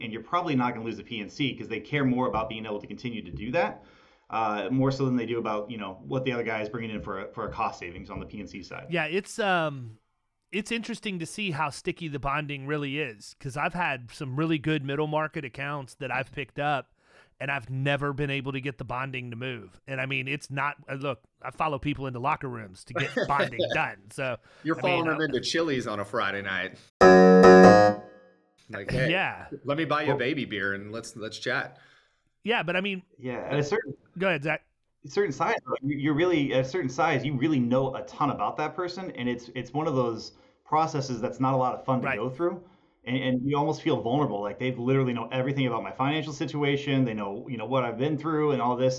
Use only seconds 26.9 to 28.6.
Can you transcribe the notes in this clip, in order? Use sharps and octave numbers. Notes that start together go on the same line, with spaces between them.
F#2
F#2
G#2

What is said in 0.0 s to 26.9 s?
and you're probably not going to lose the PNC because they care more about being able to continue to do that uh, more so than they do about you know what the other guy is bringing in for a, for a cost savings on the PNC side. Yeah, it's um it's interesting to see how sticky the bonding really is cuz I've had some really good middle market accounts that I've picked up and I've never been able to get the bonding to move. And I mean, it's not uh, look, I follow people into locker rooms to get bonding done. So You're I following mean, them into Chili's on a Friday night.